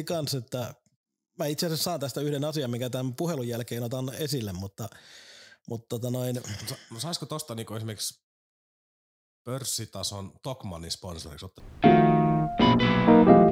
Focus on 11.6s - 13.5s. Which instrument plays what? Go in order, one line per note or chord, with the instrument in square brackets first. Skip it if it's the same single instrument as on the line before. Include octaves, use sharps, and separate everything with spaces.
[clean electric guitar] D#3 [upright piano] F3 A3 F#4 [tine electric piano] F5
[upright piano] A#1 B2 [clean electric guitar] F#2 C4 B5
[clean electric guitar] F#3 B4
[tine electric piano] A#3 D#4 A#4
[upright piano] E3 F3 A3 [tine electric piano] G4 D#5 F5